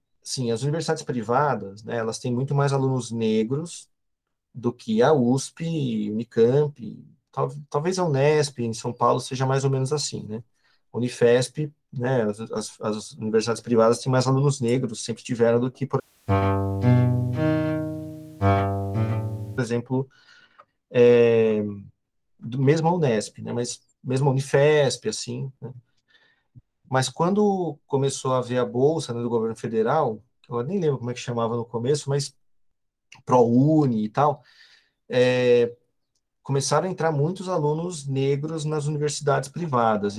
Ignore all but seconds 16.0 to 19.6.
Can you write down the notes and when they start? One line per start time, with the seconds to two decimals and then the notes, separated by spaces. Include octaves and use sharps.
16.29 G2
16.82 B2
17.35 D#3
18.42 G2
18.95 A2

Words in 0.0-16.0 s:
sim, as universidades privadas, né, elas têm muito mais alunos negros do que a USP, Unicamp, tal, talvez a Unesp em São Paulo seja mais ou menos assim, né? Unifesp, né, as, as, universidades privadas têm mais alunos negros, sempre tiveram, do que, por